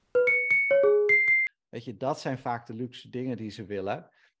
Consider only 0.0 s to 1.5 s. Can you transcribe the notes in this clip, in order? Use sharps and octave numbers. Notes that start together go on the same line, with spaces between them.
B4
C#7
C#7
C#5
G#4
C7
C7